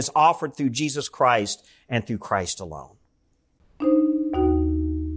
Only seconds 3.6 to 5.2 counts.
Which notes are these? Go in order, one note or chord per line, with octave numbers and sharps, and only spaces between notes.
D4 D#4 C5
D#2 D#4 F#4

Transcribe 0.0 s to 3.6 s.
is offered through Jesus Christ and through Christ alone.